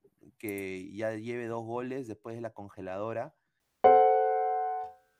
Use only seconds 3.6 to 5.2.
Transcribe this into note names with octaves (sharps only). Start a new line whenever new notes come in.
A4 C5 F#5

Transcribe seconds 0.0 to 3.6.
que ya lleve dos goles después de la congeladora.